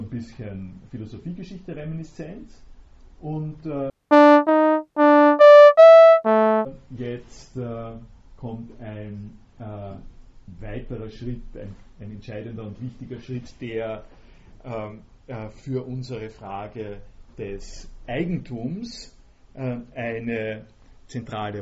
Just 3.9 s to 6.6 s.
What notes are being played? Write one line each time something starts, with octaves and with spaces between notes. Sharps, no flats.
D4
D#4
D4
D5
E5
A3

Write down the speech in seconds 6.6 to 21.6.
jetzt kommt ein weiterer Schritt, ein, ein, entscheidender und wichtiger Schritt, der für unsere Frage des Eigentums äh, eine zentrale